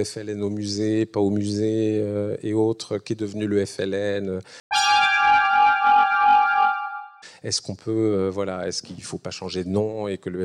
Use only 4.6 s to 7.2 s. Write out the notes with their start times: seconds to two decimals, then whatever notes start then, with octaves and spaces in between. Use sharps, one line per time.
4.71 G5 G#5 D6 F6